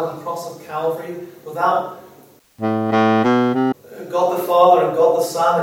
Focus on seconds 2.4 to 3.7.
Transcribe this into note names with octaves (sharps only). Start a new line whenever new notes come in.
A2
A2
B2
C3